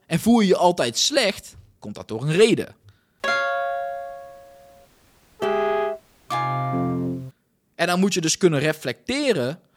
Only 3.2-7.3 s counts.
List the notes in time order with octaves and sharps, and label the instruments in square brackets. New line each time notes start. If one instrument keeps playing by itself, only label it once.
[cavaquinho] C#5 F5
[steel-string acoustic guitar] G#3 E5 [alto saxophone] G4 [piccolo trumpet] G#4
[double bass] C3 [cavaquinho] D#4 F4 G#5 [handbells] F5 D6
[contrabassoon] F2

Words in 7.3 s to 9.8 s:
En dan moet je dus kunnen reflecteren